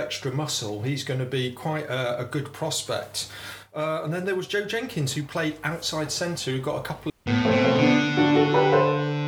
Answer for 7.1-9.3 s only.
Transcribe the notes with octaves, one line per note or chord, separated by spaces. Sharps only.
A2 B3
A3 C4
B2
A3 C4
D3
B3 D4
D4 F#4
F#4 A4
G4 B4
A4 C5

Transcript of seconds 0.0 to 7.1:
extra muscle, he's going to be quite a, a good prospect. Uh, and then there was Joe Jenkins, who played outside centre, who got a couple